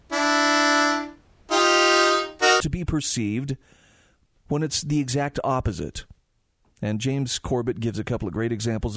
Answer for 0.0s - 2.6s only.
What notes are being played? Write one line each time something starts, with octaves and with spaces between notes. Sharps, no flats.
D4 E4
D#4 F4 G4
D#4 F#4 A#4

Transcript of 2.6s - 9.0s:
to be perceived, when it's the exact opposite. And James Corbett gives a couple of great examples